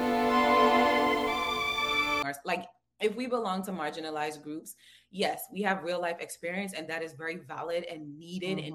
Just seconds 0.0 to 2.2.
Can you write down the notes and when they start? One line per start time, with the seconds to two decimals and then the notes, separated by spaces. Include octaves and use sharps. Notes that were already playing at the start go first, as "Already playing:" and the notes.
Already playing: B3 D4 F4 A4
0.28 C6
1.28 D6
1.77 D4 A4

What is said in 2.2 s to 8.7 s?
ourselves. like if we belong to marginalized groups yes we have real life experience and that is very valid and needed mm-hmm.